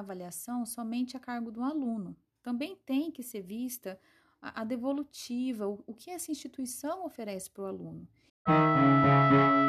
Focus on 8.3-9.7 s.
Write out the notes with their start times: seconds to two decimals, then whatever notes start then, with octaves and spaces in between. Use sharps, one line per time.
8.47 D#3 E5
8.75 C#3
9.03 C#3
9.30 C#3